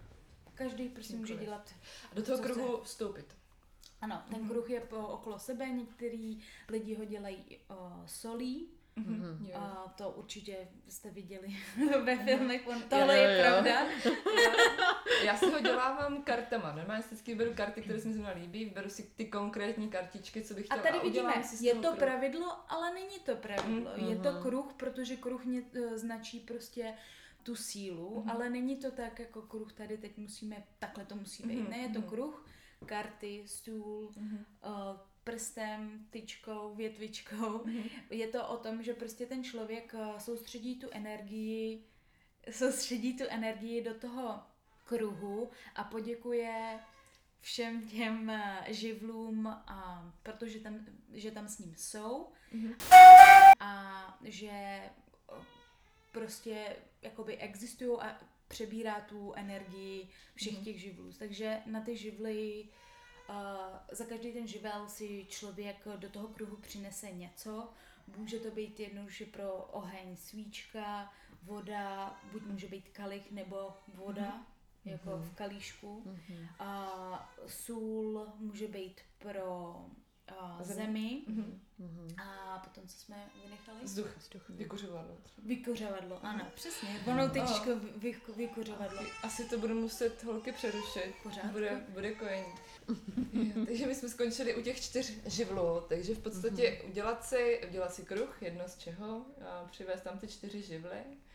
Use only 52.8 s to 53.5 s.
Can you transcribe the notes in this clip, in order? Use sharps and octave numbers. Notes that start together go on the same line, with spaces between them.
F#5
G5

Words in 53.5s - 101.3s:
a že eh, prostě jakoby existují a přebírá tu energii všech Mhm. těch živlů. Takže na ty živly uh, za každý ten živel si člověk do toho kruhu přinese něco. Může to být jednoduše pro oheň svíčka, voda, buď může být kalich nebo voda, jako v kalíšku. A sůl může být pro uh, Zemi. zemi. Mhm. A potom, co jsme vynechali? Vzduch. Vzduch. Vykuřovadlo. Vykuřovadlo, ano, přesně. Vonou tyčko vy, vykuřovadlo. Asi to budu muset holky přerušit. Pořádku. Bude, bude kojení. Jo, takže my jsme skončili u těch čtyř živlů, takže v podstatě udělat si, udělat si kruh, jedno z čeho, a přivést tam ty čtyři živly.